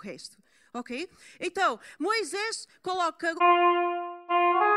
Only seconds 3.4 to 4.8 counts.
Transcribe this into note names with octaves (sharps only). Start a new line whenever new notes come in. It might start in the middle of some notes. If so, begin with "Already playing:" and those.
Already playing: F4
F4
F#4
G#4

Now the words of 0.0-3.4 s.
resto ok? Então, Moisés coloca